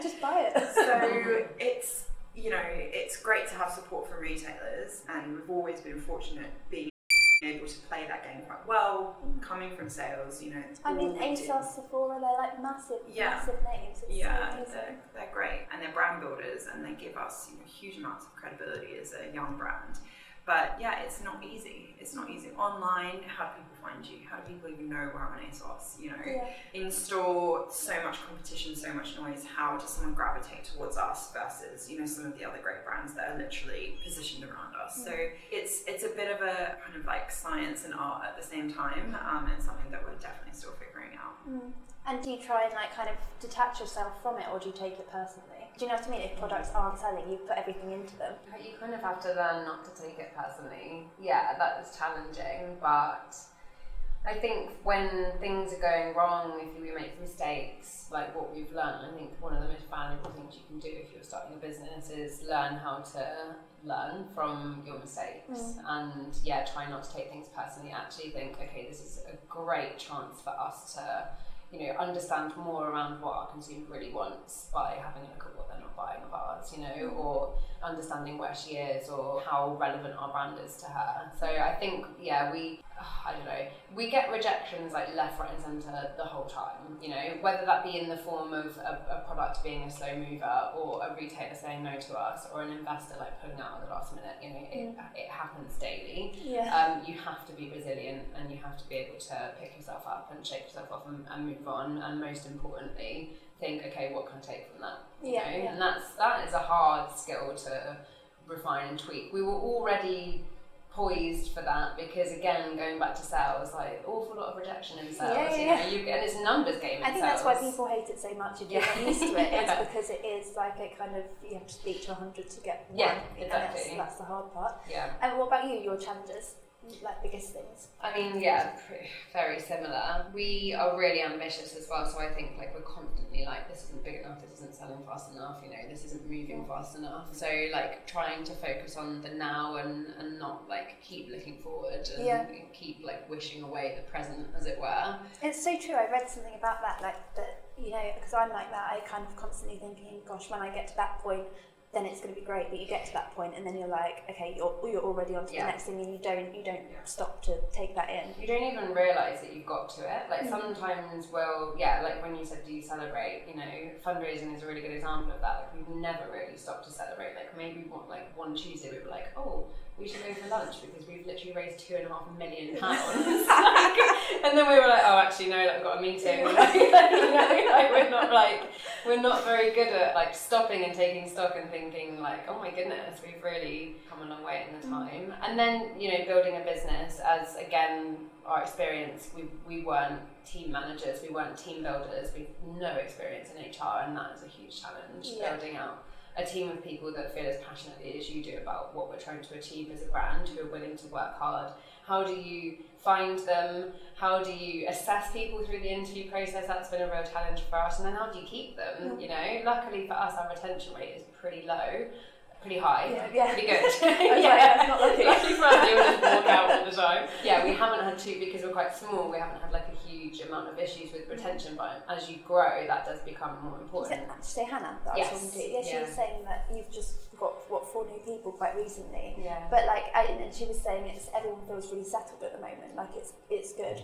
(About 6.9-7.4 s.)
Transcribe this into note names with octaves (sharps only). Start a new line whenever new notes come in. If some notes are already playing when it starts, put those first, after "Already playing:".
D7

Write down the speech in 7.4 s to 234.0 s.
able to play that game quite well, coming from sales. You know, I mean, ASOS, Sephora, they're like massive, yeah. massive names. It's yeah, so they're, they're great, and they're brand builders, and they give us you know, huge amounts of credibility as a young brand. But yeah, it's not easy. It's not easy. Online, how do people find you? How do people even know where I'm on ASOS? You know, yeah. in store, so much competition, so much noise. How does someone gravitate towards us versus you know some of the other great brands that are literally positioned around us? Yeah. So it's it's a bit of a kind of like science and art at the same time, um, and something that we're definitely still figuring out. Mm. And do you try and like kind of detach yourself from it, or do you take it personally? Do you know what I mean? If products aren't selling, you put everything into them. You kind of have to learn not to take it personally. Yeah, that is challenging, but I think when things are going wrong, if you make mistakes, like what we've learned, I think one of the most valuable things you can do if you're starting a business is learn how to learn from your mistakes mm. and yeah, try not to take things personally. Actually, think, okay, this is a great chance for us to you know, understand more around what our consumer really wants by having a look at what they're not buying of ours, you know, or understanding where she is or how relevant our brand is to her. So I think, yeah, we, I don't know, we get rejections like left, right, and centre the whole time, you know, whether that be in the form of a, a product being a slow mover or a retailer saying no to us or an investor like pulling out at the last minute, you know, it, mm. it happens daily. Yeah. Um, you have to be resilient and you have to be able to pick yourself up and shake yourself off and, and move on. And most importantly, think, okay, what can I take from that? Yeah, yeah. And that's that is a hard skill to refine and tweak. We were already poised for that because again going back to sales like awful lot of rejection in sales yeah, yeah. you know you and it's a numbers game I think sales. that's why people hate it so much if you're not used to it yeah. it's because it is like a kind of you have to speak to 100 to get one yeah exactly. that's, that's the hard part yeah and what about you your challenges like biggest things? I mean, yeah, very similar. We are really ambitious as well, so I think like we're constantly like, this isn't big enough, this isn't selling fast enough, you know, this isn't moving fast enough. So like trying to focus on the now and and not like keep looking forward and yeah. keep like wishing away the present, as it were. It's so true. I read something about that, like that you know, because I'm like that. I kind of constantly thinking, gosh, when I get to that point, then it's going to be great. But you get to that point, and then you're like, okay, you're you're already on to yeah. the next thing, and you don't you don't stop to take that in. You don't even realise that you've got to it. Like mm-hmm. sometimes, well, yeah, like when you said, do you celebrate? You know, fundraising is a really good example of that. Like we've never really stopped to celebrate. Like maybe one, like one Tuesday we were like, oh, we should go for lunch because we've literally raised two and a half million pounds. and then we were like, oh, actually, no, like, we've got a meeting. like, like, we're not like, we're not very good at like stopping and taking stock and thinking like, oh my goodness, we've really come a long way in the mm. time. And then, you know, building a business as again, our experience, we, we weren't team managers, we weren't team builders, we've no experience in HR, and that is a huge challenge yeah. building out a team of people that feel as passionately as you do about what we're trying to achieve as a brand, who are willing to work hard. How do you find them? How do you assess people through the interview process? That's been a real challenge for us. And then how do you keep them? You know, luckily for us, our retention rate is pretty low pretty high, yeah, yeah. pretty good. yeah, like, not lucky. lucky for us, they would just walk out all the time. Yeah, we haven't had too because we're quite small. We haven't had like a huge amount of issues with retention, but as you grow, that does become more important. Did you say Hannah that yes. I was talking to? Yeah, she yeah. was saying that you've just got what four new people quite recently. Yeah. But like, I, and she was saying it's everyone feels really settled at the moment. Like it's it's good.